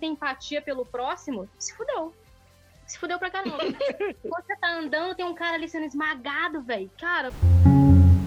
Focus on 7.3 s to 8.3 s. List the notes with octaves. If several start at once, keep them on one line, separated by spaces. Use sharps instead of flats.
F2
C#3 F#3 C#4
F2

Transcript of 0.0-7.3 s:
tem empatia pelo próximo, se fudeu. Se fudeu pra caramba. você tá andando, tem um cara ali sendo esmagado, velho. Cara,